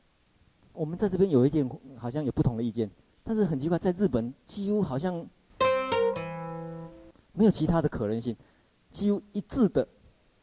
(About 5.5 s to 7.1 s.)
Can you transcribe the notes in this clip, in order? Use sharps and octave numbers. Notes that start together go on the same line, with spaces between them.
C4 C5
A#4
E3